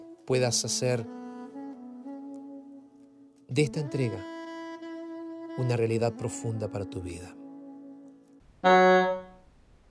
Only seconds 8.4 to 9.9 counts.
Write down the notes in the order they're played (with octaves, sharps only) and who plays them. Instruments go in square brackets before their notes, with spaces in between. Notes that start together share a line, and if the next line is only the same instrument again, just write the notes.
[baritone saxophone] F#3